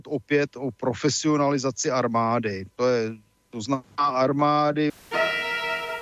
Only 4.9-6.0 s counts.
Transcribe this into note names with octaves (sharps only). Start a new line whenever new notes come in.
A#4 E5